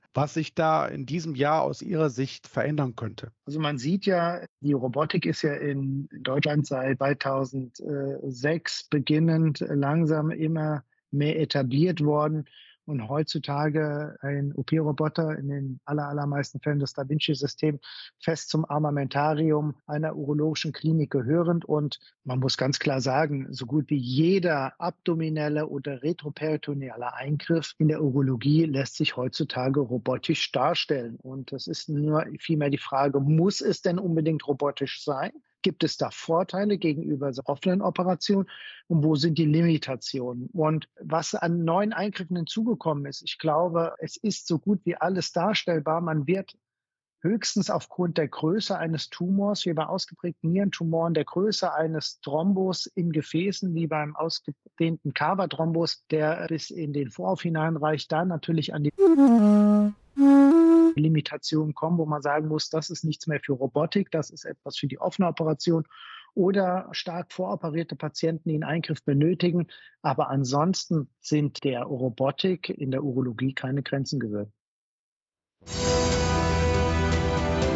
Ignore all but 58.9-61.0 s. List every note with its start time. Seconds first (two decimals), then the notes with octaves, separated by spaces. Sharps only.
58.99 G4
59.07 E4
59.16 C#4
59.27 A#3
59.39 G#3
60.18 C#4
60.51 E4